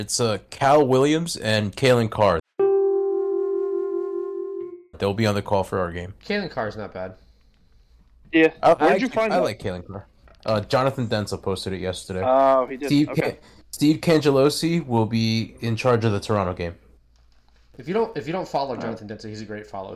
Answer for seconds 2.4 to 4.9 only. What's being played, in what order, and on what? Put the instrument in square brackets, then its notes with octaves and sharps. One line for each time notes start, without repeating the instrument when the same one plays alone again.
[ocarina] F4 [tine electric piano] G4